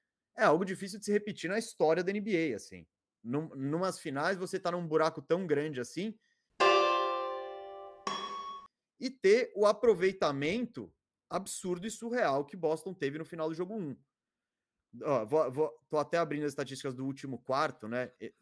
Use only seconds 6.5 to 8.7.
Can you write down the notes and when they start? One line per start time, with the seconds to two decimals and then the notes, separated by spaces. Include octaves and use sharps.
6.60 F4 G4 C5 D5
8.07 C#6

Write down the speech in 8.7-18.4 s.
e ter o aproveitamento absurdo e surreal que Boston teve no final do jogo 1. Ó, vou, vou, tô até abrindo as estatísticas do último quarto, né?